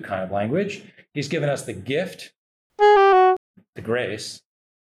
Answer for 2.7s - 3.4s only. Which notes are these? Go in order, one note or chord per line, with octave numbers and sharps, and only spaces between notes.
G#4
G4
F#4